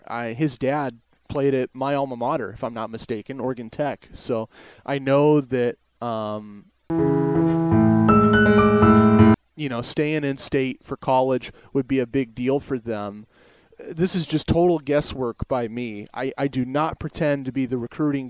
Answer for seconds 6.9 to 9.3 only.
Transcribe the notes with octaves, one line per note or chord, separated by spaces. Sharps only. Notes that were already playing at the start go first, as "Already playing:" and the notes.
Already playing: E3
C#3
E3
A2
G#3 E6
F#6
G#3
D6
A2 E6
A2